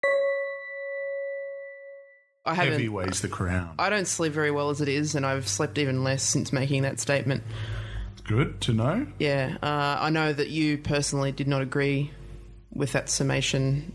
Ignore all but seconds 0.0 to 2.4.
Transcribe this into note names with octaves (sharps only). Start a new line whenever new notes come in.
C#5 B6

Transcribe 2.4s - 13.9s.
I haven't. Heavy weighs the crown. I don't sleep very well as it is, and I've slept even less since making that statement. Good to know. Yeah, uh, I know that you personally did not agree with that summation,